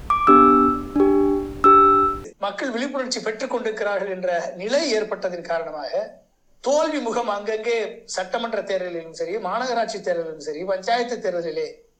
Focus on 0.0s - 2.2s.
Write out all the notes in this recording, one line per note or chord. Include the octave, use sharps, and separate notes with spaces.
D6
B3 D4 G4 E6
D4 G4
D4 G4 E6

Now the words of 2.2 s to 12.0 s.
மக்கள் விழிப்புணர்ச்சி பெற்றுக் கொண்டிருக்கிறார்கள் என்ற நிலை ஏற்பட்டதன் காரணமாக தோல்வி முகம் அங்கங்கே சட்டமன்ற தேர்தலிலும் சரி மாநகராட்சி தேர்தலிலும் சரி பஞ்சாயத்து தேர்தலிலே